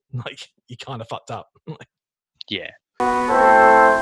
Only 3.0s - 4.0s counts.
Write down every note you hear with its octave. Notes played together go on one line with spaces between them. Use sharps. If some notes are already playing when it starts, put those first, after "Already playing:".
Already playing: B3 F#4
A3 C4 E4 A4 C5